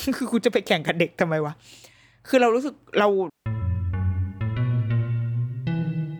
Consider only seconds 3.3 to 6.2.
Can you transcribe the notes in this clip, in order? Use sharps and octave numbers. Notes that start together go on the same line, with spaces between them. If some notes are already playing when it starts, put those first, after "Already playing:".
A2
F2
F#2
G2
A2
B2
A#2
A2
A#2
B2
C3
E3
D#3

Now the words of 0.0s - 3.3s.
คือกูจะไปแข่งกับเด็กทำไมวะคือเรารู้สึกเรา